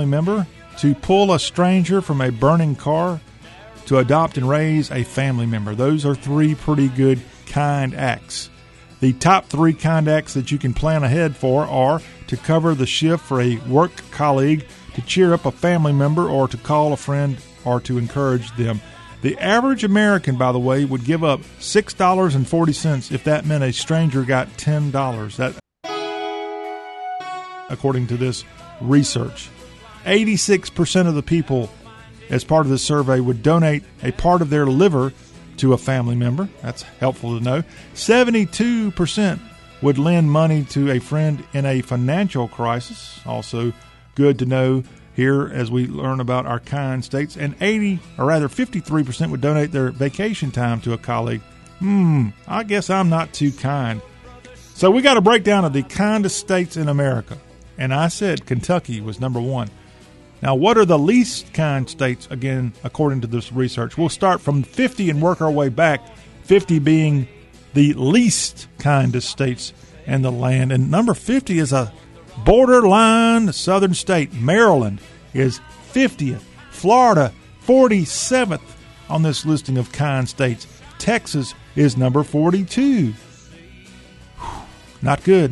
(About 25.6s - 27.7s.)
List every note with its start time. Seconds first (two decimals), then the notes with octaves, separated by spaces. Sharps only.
25.84 E4 G#4 F#5
26.64 F#5
27.20 F#4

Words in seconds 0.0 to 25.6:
member, to pull a stranger from a burning car, to adopt and raise a family member. Those are three pretty good kind acts. The top three kind acts that you can plan ahead for are to cover the shift for a work colleague, to cheer up a family member, or to call a friend or to encourage them. The average American, by the way, would give up $6.40 if that meant a stranger got $10. That